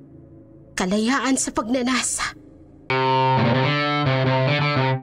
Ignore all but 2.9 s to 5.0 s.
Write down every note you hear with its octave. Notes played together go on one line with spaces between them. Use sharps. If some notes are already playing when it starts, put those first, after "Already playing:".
Already playing: C3
A2
A#2
C3
D3
C3
C3
D3
D3
C3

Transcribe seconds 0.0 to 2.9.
Kalayaan sa pagnanasa